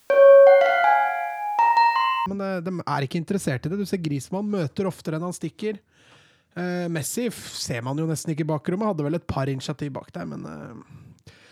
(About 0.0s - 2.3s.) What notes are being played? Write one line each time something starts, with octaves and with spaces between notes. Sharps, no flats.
C#5
F#5
F5
F#5
G#5
A#5
A#5
C6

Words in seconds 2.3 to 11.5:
Men de, de er ikke interessert i det. Du ser Grismann møter oftere enn han stikker. Eh, Messi ser man jo nesten ikke i bakrommet. Hadde vel et par initiativ bak der, men uh,